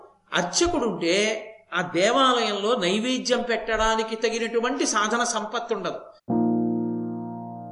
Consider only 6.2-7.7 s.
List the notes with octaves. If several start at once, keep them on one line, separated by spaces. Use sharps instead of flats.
A#2 F3 A#3 D#4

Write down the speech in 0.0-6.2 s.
అర్చకుడుంటే ఆ దేవాలయంలో నైవేద్యం పెట్టడానికి తగినటువంటి సాధన సంపత్తి ఉండదు.